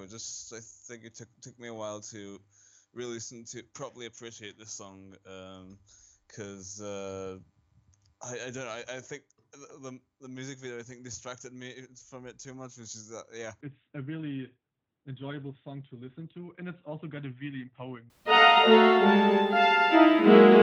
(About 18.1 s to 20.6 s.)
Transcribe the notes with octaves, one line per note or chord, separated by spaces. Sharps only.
A4 D#5 F5 F#5 A#5
A3 F#4 A4 F5
G3 G#3 A5
F5 A5
D#4 E4
F#3 G#3 A#3 E4 F#4